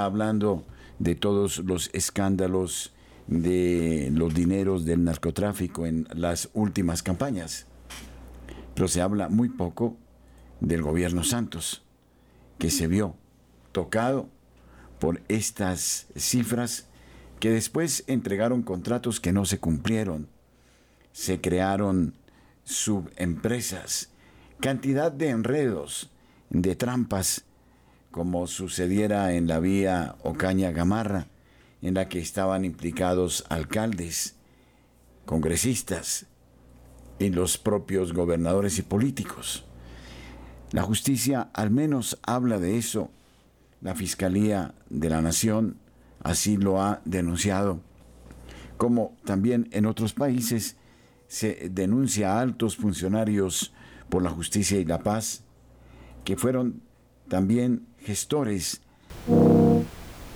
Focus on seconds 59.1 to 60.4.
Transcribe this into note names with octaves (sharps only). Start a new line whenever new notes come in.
G2 E3 A#3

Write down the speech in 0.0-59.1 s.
hablando de todos los escándalos de los dineros del narcotráfico en las últimas campañas. Pero se habla muy poco del gobierno Santos, que se vio tocado por estas cifras que después entregaron contratos que no se cumplieron. Se crearon subempresas, cantidad de enredos, de trampas, como sucediera en la vía Ocaña Gamarra, en la que estaban implicados alcaldes, congresistas y los propios gobernadores y políticos. La justicia al menos habla de eso la Fiscalía de la Nación así lo ha denunciado, como también en otros países se denuncia a altos funcionarios por la justicia y la paz que fueron también gestores